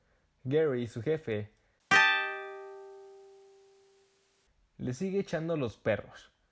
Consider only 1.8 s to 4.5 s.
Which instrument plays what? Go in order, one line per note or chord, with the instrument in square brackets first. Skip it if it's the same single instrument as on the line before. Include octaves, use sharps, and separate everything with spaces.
[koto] G4 D#5 A5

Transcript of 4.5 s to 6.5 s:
le sigue echando los perros